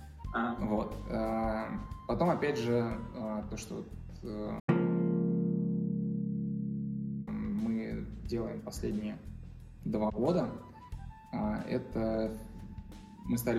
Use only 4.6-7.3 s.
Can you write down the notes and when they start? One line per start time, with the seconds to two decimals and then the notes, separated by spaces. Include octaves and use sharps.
4.69 C#2 F3 A#3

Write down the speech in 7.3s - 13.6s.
мы делаем последние два года, это мы стали